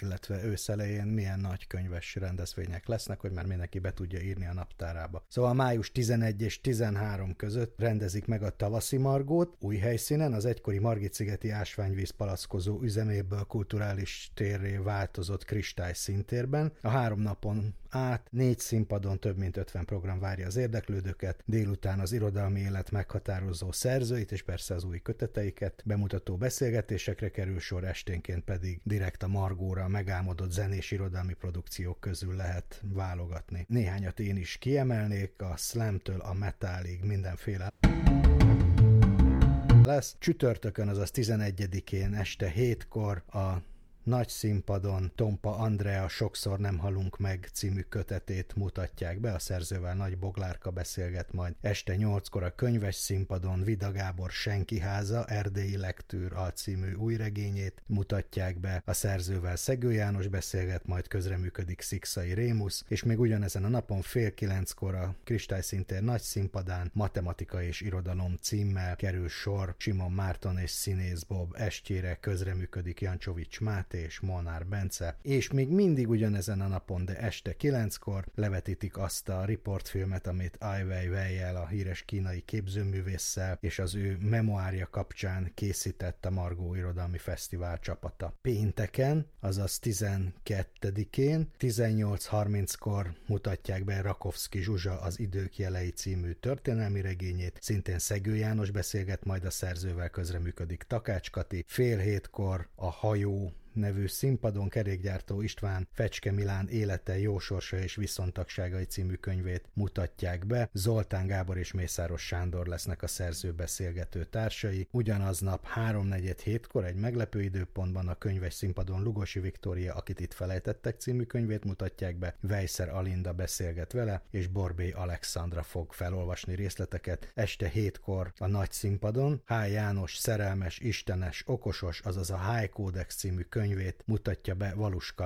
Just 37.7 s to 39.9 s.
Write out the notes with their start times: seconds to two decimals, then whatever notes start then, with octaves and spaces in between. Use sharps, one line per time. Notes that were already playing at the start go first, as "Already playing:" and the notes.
37.84 E3
38.06 C#3
38.24 D2
38.40 A1
38.60 F2
38.78 A2
39.02 G2
39.19 C2
39.41 C#3
39.69 A#2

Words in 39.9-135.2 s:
lesz. Csütörtökön, azaz 11-én este 7-kor a nagy színpadon Tompa Andrea Sokszor nem halunk meg című kötetét mutatják be, a szerzővel Nagy Boglárka beszélget majd. Este nyolckor a könyves színpadon Vida Gábor Senki háza, Erdélyi Lektűr alcímű új regényét mutatják be, a szerzővel Szegő János beszélget, majd közreműködik Szikszai Rémusz, és még ugyanezen a napon fél kilenckor a Kristályszintér nagy színpadán Matematika és Irodalom címmel kerül sor. Simon Márton és Színész Bob estjére közreműködik Jancsovics Mát, Máté és Molnár Bence, és még mindig ugyanezen a napon, de este kilenckor levetítik azt a riportfilmet, amit Ai weiwei a híres kínai képzőművésszel és az ő memoárja kapcsán készített a Margó Irodalmi Fesztivál csapata. Pénteken, azaz 12-én, 18.30-kor mutatják be Rakovszki Zsuzsa az Idők jelei című történelmi regényét, szintén Szegő János beszélget, majd a szerzővel közreműködik Takács Kati, fél hétkor a hajó nevű színpadon kerékgyártó István Fecske Milán élete, jó sorsa és viszontagságai című könyvét mutatják be. Zoltán Gábor és Mészáros Sándor lesznek a szerző beszélgető társai. Ugyanaznap 3-4 hétkor egy meglepő időpontban a könyves színpadon Lugosi Viktória, akit itt felejtettek című könyvét mutatják be, Vejszer Alinda beszélget vele, és Borbé Alexandra fog felolvasni részleteket. Este hétkor a nagy színpadon H. János szerelmes, istenes, okosos, azaz a High Codex című könyv könyvét mutatja be Valuska